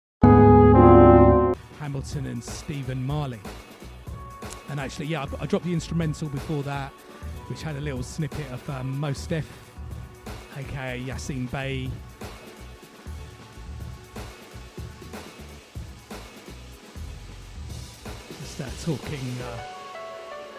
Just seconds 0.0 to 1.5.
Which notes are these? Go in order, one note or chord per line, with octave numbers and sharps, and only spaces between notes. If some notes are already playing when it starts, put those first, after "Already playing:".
D2 G#2 B3 G#4
C4 D4 F4 F#4